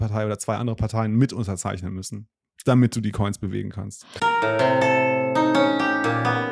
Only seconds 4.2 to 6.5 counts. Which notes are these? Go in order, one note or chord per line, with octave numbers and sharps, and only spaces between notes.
A#4
A2
C3
A4
D#4
C#4
G4
A#2
B3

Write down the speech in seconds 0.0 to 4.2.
Partei oder zwei andere Parteien mit unterzeichnen müssen damit du die Coins bewegen kannst.